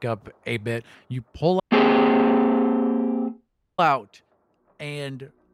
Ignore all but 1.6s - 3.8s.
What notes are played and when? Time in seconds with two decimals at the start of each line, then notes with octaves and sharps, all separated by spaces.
1.72 A#3 C4 G4 G#4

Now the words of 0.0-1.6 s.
up a bit. You pull